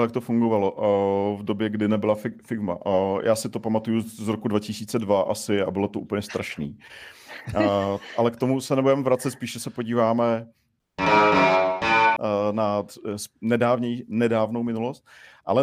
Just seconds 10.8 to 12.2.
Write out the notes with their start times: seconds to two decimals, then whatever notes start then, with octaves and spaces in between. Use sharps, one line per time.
10.98 F#2
11.06 G#2
11.32 F#2
11.82 A2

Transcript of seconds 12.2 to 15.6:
na nedávný, nedávnou minulost. Ale